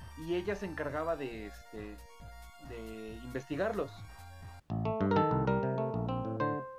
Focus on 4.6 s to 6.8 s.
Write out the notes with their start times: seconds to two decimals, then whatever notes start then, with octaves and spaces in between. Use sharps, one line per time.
4.70 A1
4.85 A3
5.01 G2
5.11 A#4
5.16 D#3 A4
5.31 C2
5.47 G3 A#4
5.63 C3
5.78 A3
5.94 A#1
6.09 C4
6.25 A2
6.40 D3 C5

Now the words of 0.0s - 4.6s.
Y ella se encargaba de, este, de investigarlos.